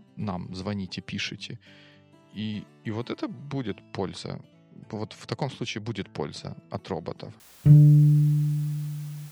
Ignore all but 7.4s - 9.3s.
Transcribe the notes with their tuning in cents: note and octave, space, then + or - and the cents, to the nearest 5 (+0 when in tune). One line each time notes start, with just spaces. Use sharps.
D3 +20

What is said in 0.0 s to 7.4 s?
нам звоните, пишите. И, и вот это будет польза. Вот в таком случае будет польза от роботов.